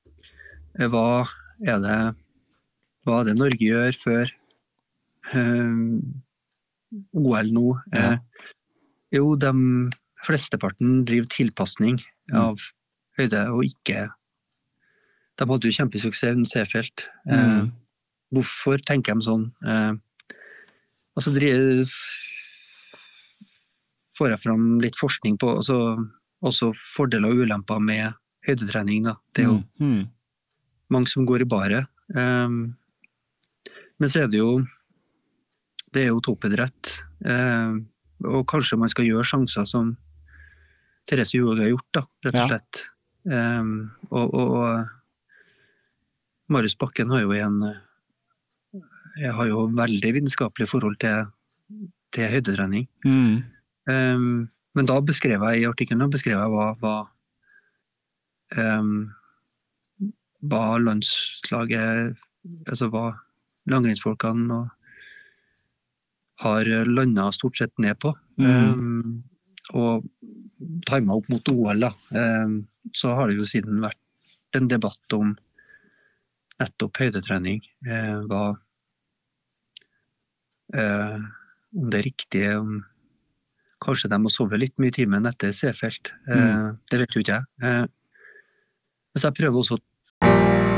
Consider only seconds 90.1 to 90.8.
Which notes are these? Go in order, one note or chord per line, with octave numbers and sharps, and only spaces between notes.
A#1 A#2 G3